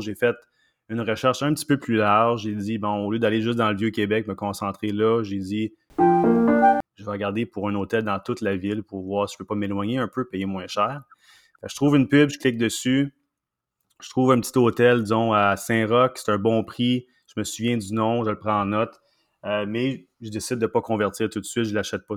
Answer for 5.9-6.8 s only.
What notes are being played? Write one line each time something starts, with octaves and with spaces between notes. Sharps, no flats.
F3 G5
A#3
D4
G5